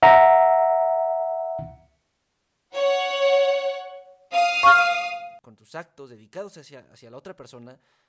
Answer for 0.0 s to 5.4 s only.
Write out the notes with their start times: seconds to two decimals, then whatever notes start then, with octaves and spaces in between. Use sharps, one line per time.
0.03 E5 F#5 A#5
2.74 C#5 F#5
4.33 F5 D#6
4.63 C#6 F6